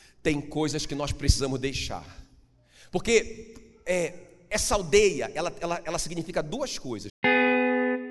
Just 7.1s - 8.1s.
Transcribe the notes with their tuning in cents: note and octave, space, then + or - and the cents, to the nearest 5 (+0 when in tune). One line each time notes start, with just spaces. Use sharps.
B3 +30 G#4 +0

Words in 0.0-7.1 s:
Tem coisas que nós precisamos deixar. Porque é, essa aldeia, ela, ela, ela significa duas coisas.